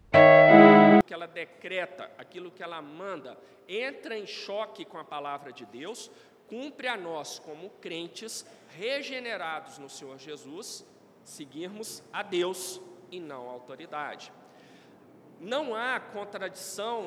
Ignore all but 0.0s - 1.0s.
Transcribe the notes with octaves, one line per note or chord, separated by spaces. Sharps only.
D#3 C#5 E5
G#3 E4 F#5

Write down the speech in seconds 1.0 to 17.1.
que ela decreta, aquilo que ela manda, entra em choque com a palavra de Deus, cumpre a nós, como crentes regenerados no Senhor Jesus, seguirmos a Deus e não a autoridade. Não há contradição